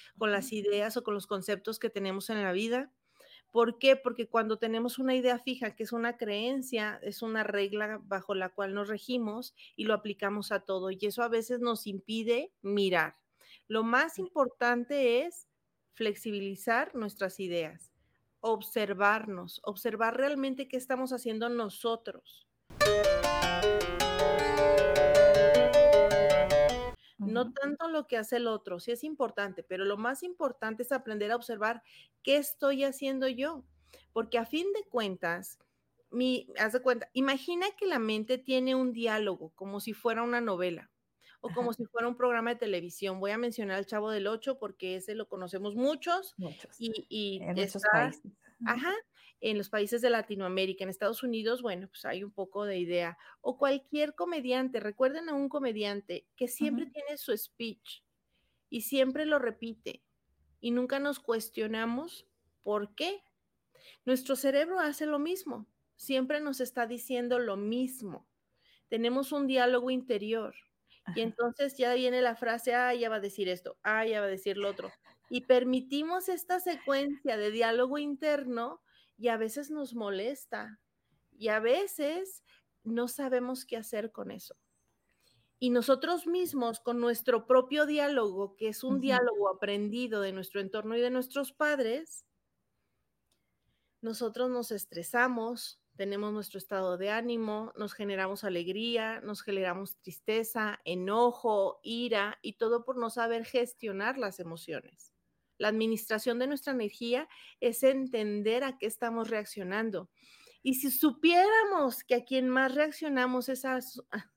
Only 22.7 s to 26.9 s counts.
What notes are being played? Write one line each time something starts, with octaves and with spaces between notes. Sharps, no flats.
D5
G#3 D#5
F3 D5
D4 F4
F3 F#4
G#3
F3
F#3 G#4
D3
D4
D3
F#3
D3
G#3 D5
D3
B3
D4
G#3
D3
F#3
D3
B3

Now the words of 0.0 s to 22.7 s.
con las ideas o con los conceptos que tenemos en la vida. ¿Por qué? Porque cuando tenemos una idea fija, que es una creencia, es una regla bajo la cual nos regimos y lo aplicamos a todo. Y eso a veces nos impide mirar. Lo más importante es flexibilizar nuestras ideas, observarnos, observar realmente qué estamos haciendo nosotros.